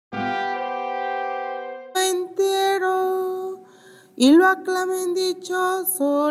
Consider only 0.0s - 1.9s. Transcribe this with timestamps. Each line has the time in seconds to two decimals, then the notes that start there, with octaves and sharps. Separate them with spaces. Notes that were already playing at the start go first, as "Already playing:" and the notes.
0.13 B3 F4 G4
0.56 G4 C5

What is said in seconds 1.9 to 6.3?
entero y lo aclamen dichoso